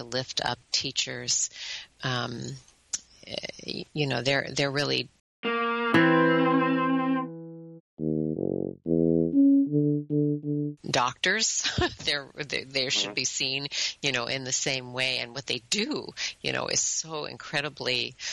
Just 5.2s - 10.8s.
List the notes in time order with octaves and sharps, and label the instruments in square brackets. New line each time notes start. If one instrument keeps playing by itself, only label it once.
[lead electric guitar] A#3
[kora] E3 [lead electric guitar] C4
[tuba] D#2
F#1
E2
C#4
D3
D3
D3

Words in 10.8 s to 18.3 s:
doctors they're they, they should be seen you know in the same way. And what they do you know is so incredibly